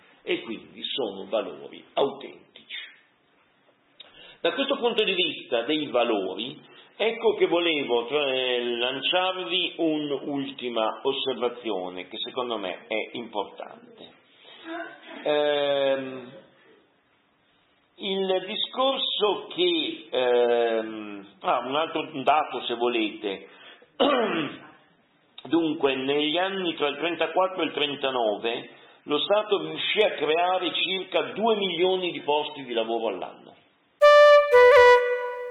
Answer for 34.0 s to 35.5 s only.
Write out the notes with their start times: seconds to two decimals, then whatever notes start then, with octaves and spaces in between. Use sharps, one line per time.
34.01 D5
34.52 B4
34.72 D5
34.76 B4